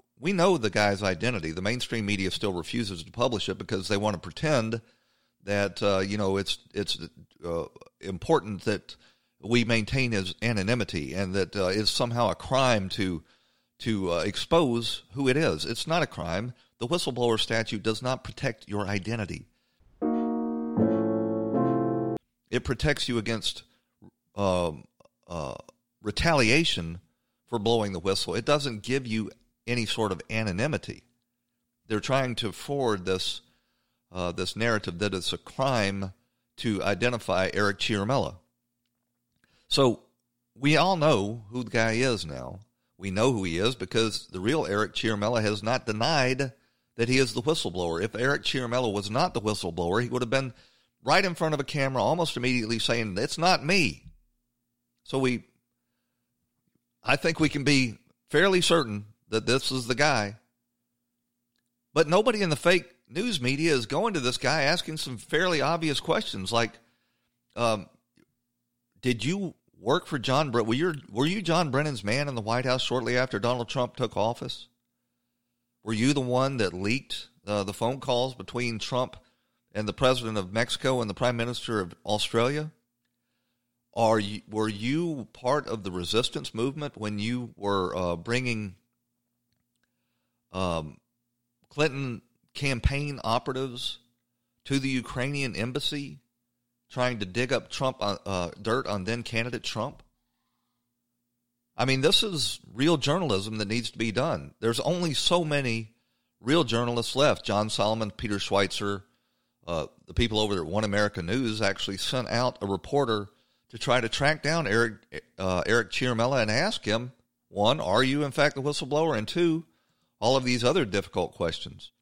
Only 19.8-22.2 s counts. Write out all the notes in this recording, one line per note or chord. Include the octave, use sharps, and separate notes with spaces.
A#3 D#4 F#4
A2 F3 A3 C#4
C3 E3 A3 C4 F4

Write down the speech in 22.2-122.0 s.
It protects you against um, uh, retaliation for blowing the whistle. It doesn't give you any sort of anonymity they're trying to forward this uh, this narrative that it's a crime to identify Eric Ciaramella. So we all know who the guy is now. We know who he is because the real Eric Ciaramella has not denied that he is the whistleblower. If Eric Ciaramella was not the whistleblower, he would have been right in front of a camera almost immediately saying, It's not me. So we, I think we can be fairly certain that this is the guy but nobody in the fake news media is going to this guy asking some fairly obvious questions like, um, "Did you work for John? Were you were you John Brennan's man in the White House shortly after Donald Trump took office? Were you the one that leaked uh, the phone calls between Trump and the president of Mexico and the prime minister of Australia? Are you were you part of the resistance movement when you were uh, bringing?" Um, Clinton campaign operatives to the Ukrainian embassy trying to dig up Trump uh, uh, dirt on then candidate Trump? I mean, this is real journalism that needs to be done. There's only so many real journalists left. John Solomon, Peter Schweizer, uh, the people over at One America News actually sent out a reporter to try to track down Eric uh, Eric Ciaramella and ask him, one, are you in fact the whistleblower? And two, all of these other difficult questions.